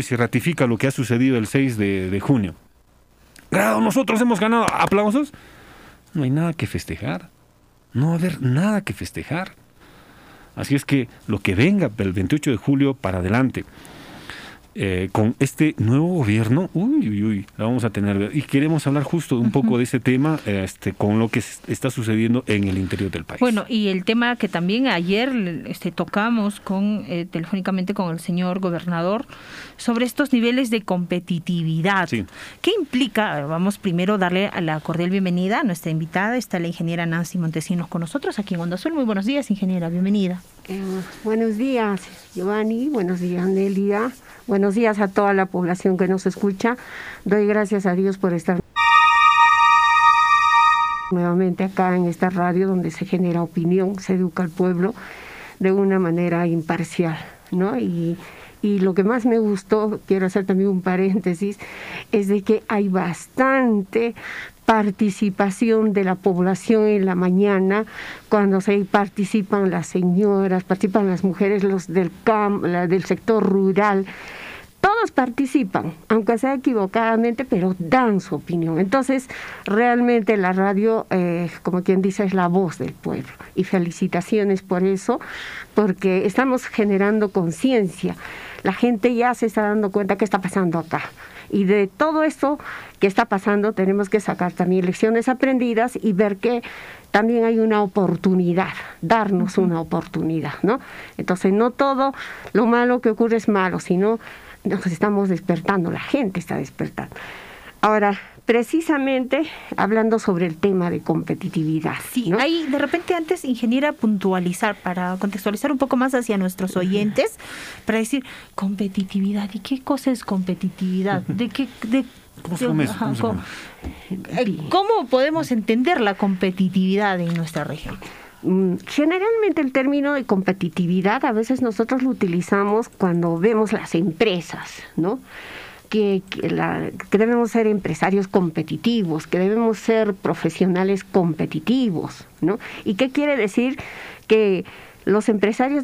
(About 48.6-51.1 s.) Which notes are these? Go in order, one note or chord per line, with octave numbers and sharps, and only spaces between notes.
A#5 D6 D#6 A#6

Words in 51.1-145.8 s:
nuevamente acá en esta radio donde se genera opinión, se educa al pueblo de una manera imparcial, ¿no? Y, lo que más me gustó, quiero hacer también un paréntesis, es de que hay bastante participación de la población en la mañana, cuando se participan las señoras, participan las mujeres, los del camp, del sector rural, todos participan, aunque sea equivocadamente, pero dan su opinión. Entonces, realmente la radio, eh, como quien dice, es la voz del pueblo. Y felicitaciones por eso, porque estamos generando conciencia. La gente ya se está dando cuenta qué está pasando acá. Y de todo esto que está pasando tenemos que sacar también lecciones aprendidas y ver que también hay una oportunidad, darnos una oportunidad, ¿no? Entonces no todo lo malo que ocurre es malo, sino nos estamos despertando, la gente está despertando. Ahora, precisamente hablando sobre el tema de competitividad. Sí, ahí de repente antes, ingeniera, puntualizar, para contextualizar un poco más hacia nuestros oyentes, para decir competitividad. ¿Y qué cosa es competitividad? ¿De qué, de, ¿Cómo se de- come eso? ajá, ¿Cómo se cómo- eh, ¿Cómo podemos entender la competitividad en nuestra región? Mm, Generalmente el término de competitividad a veces nosotros lo utilizamos cuando vemos las empresas, ¿no? Que, que debemos ser empresarios competitivos, que debemos ser profesionales competitivos, ¿no? ¿Y qué quiere decir? Que los empresarios